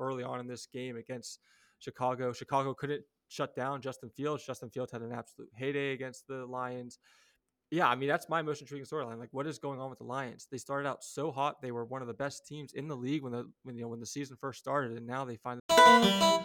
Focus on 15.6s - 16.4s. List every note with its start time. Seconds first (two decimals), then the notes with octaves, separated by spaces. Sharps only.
15.70 E4
15.77 B4
15.86 A#3
16.03 G3
16.21 E4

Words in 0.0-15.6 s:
early on in this game against Chicago. Chicago couldn't shut down Justin Fields. Justin Fields had an absolute heyday against the Lions yeah, I mean that's my most intriguing storyline. Like, what is going on with the Lions? They started out so hot; they were one of the best teams in the league when the when you know when the season first started, and now they find